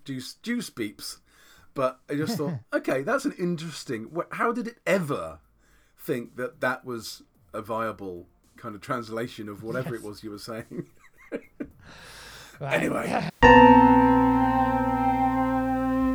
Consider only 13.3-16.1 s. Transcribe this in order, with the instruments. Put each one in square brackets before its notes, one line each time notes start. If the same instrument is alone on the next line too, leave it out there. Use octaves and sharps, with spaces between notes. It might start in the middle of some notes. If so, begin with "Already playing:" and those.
[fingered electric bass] A#1 [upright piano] B3 [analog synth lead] C4 [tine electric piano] A5 A#5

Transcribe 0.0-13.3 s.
Deuce deuce beeps but I just thought okay that's an interesting how did it ever think that that was a viable kind of translation of whatever Yes. it was you were saying Right. Anyway,